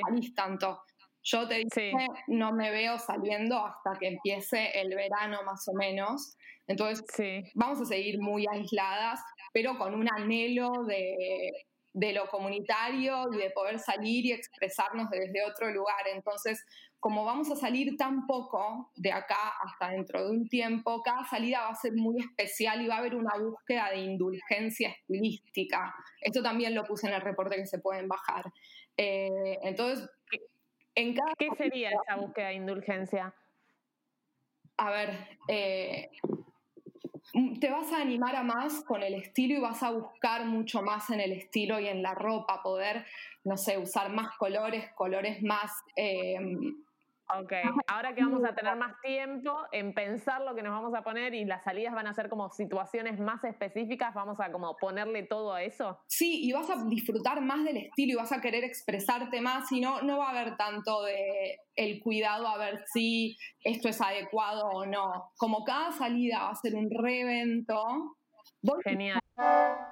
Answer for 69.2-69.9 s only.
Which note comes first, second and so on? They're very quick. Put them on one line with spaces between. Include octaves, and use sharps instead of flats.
B3 D4 C4